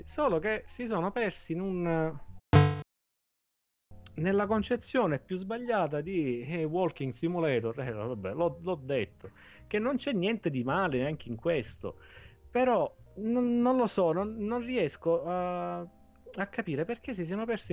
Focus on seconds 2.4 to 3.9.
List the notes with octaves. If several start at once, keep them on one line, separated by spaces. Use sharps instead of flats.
G2 D3